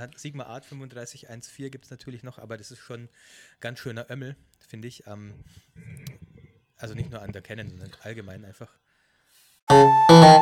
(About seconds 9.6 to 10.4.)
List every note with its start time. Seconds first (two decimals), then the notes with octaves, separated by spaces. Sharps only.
9.69 C#3 A5
10.09 E3
10.22 D#3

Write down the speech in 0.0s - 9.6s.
hat. Sigma Art 3514 gibt es natürlich noch, aber das ist schon ganz schöner Ömmel, finde ich. Ähm, also nicht nur an der Canon, sondern allgemein einfach.